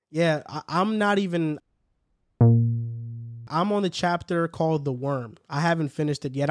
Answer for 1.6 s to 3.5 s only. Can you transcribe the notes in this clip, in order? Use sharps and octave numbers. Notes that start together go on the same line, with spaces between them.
A#2